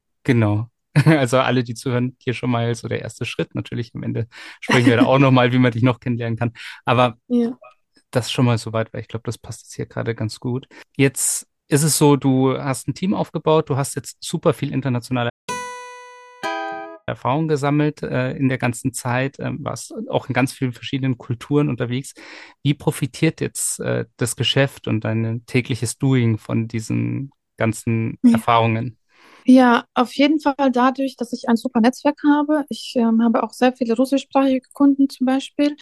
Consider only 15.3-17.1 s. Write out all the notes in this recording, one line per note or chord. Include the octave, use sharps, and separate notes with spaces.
B4
E4 G#4 G5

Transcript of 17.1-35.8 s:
Erfahrung gesammelt äh, in der ganzen Zeit, äh, warst auch in ganz vielen verschiedenen Kulturen unterwegs. Wie profitiert jetzt äh, das Geschäft und dein tägliches Doing von diesen ganzen ja. Erfahrungen? Ja, auf jeden Fall dadurch, dass ich ein super Netzwerk habe. Ich ähm, habe auch sehr viele russischsprachige Kunden zum Beispiel.